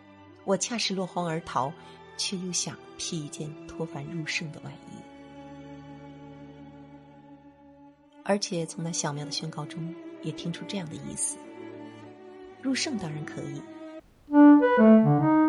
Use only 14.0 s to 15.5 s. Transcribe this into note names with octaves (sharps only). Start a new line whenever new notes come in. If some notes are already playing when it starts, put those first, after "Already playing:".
D4
B4
A3
D3
D#4